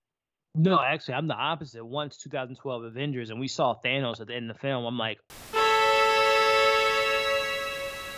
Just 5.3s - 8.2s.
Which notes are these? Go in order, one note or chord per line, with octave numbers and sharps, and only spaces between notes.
A4 C#5 E6 B6